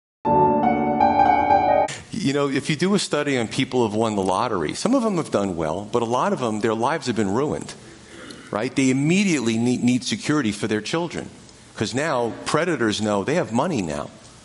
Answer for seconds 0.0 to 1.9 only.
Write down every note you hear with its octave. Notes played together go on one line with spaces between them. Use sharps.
D2 D3 F#3 A#3 D4 A5
F#5
G5
G5
F#5
G5
D#5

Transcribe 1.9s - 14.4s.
You know, if you do a study on people who've won the lottery, some of them have done well, but a lot of them, their lives have been ruined, right? They immediately need, need security for their children. Because now predators know they have money now.